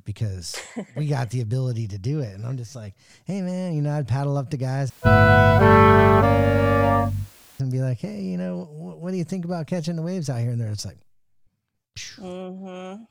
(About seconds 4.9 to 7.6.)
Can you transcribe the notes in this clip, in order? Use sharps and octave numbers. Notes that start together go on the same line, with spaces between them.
G1 A2 B4 E5 F#5
G3 A3
A#3 C#4 D5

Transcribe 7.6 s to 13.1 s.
and be like, hey, you know, wh- what do you think about catching the waves out here? And they're just like hmm